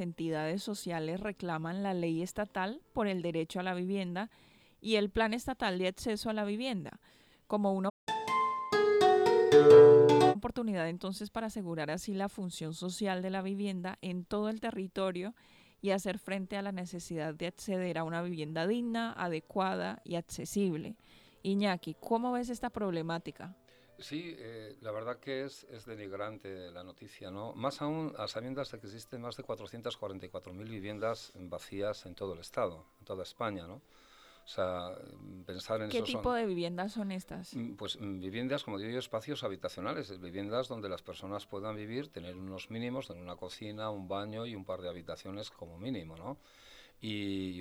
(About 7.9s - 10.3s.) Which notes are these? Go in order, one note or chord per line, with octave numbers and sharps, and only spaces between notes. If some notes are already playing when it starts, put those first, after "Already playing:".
A5
C6
G#4
F#4
A#4
D3
B2
D4
F#4